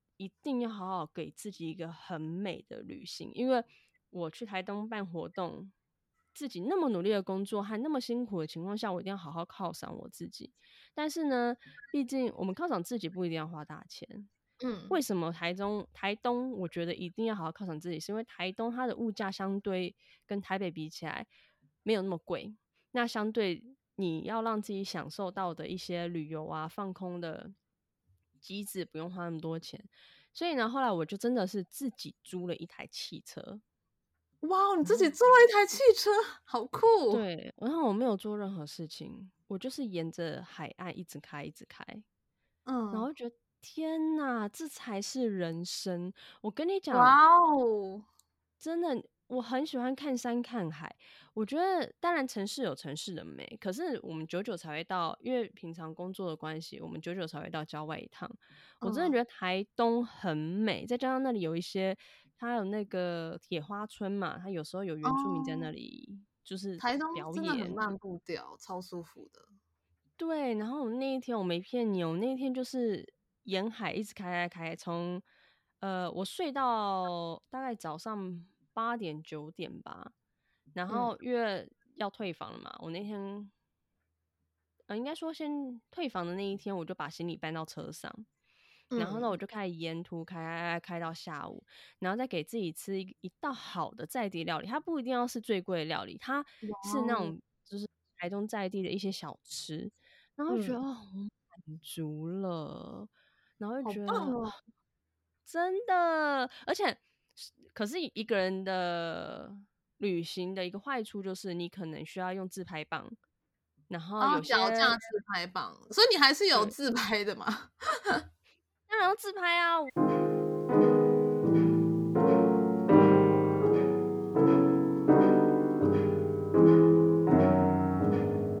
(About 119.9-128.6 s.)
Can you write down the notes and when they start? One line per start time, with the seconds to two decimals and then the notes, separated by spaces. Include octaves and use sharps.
119.96 D#3 G#3 C4 F4 G#4
120.69 D#3 G#3 B3
121.42 A2 E3 G3
122.15 F#3 A3 C#4 F4 A#4
122.88 G#2 D#3 G3 C4
123.62 F#3 B3 E4 G#4
124.35 C#3 F#3 B3 E4 A4
125.08 D3 G3 B3 D#4 F#4
125.81 G2 D#3 G#3
126.54 E3 G#3 C4
127.27 F#2 D#3 F#3
128.00 G#2 D#3 G#3 B3 D4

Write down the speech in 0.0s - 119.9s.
一定要好好给自己一个很美的旅行，因为我去台东办活动，自己那么努力的工作还那么辛苦的情况下，我一定要好好犒赏我自己。但是呢，毕竟我们犒赏自己不一定要花大钱。嗯，为什么台中、台东，我觉得一定要好好犒赏自己，是因为台东它的物价相对跟台北比起来没有那么贵。那相对你要让自己享受到的一些旅游啊、放空的机制，不用花那么多钱。所以呢，后来我就真的是自己租了一台汽车。哇，你自己租了一台汽车，嗯、好酷！对，然后我没有做任何事情，我就是沿着海岸一直开，一直开。嗯，然后觉得。天呐，这才是人生！我跟你讲，哇哦，真的，我很喜欢看山看海。我觉得当然城市有城市的美，可是我们久久才会到，因为平常工作的关系，我们久久才会到郊外一趟。嗯、我真的觉得台东很美，再加上那里有一些，它有那个铁花村嘛，它有时候有原住民在那里，哦、就是台东真的很慢步调，超舒服的。对，然后那一天我没骗你，我那一天就是沿海一直开开开，从呃我睡到大概早上。八点九点吧，然后因为要退房了嘛，嗯、我那天，呃，应该说先退房的那一天，我就把行李搬到车上，嗯、然后呢，我就开始沿途开开开到下午，然后再给自己吃一一道好的在地料理，它不一定要是最贵的料理，它是那种就是台东在地的一些小吃，然后觉得、嗯、哦，满足了，然后就觉得、哦、真的，而且。可是一个人的旅行的一个坏处就是，你可能需要用自拍棒，然后有脚架自拍棒，所以你还是有自拍的嘛？当然要自拍啊！